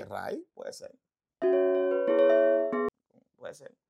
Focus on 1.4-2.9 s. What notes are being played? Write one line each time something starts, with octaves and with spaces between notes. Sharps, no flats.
C#4 F#4 E5
C#5
C#5
B4
B3 E4 G#4 C#5
C#5
E5
B3 G#4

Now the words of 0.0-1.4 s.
Ray. puede ser.